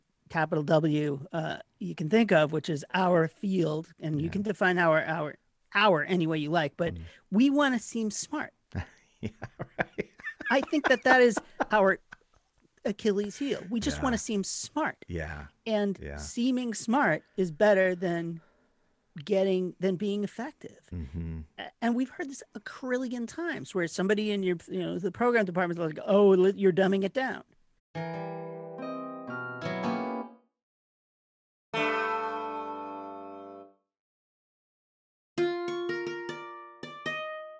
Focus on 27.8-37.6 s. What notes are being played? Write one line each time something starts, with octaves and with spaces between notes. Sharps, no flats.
E3 A#4
G3
C4 D#5
B2 F6
F#3 B3 E4
A#3 B3 C#4 F4 G4 A4
G2 A3
F4
C#6
A#4
A#4
D5
D5
D#5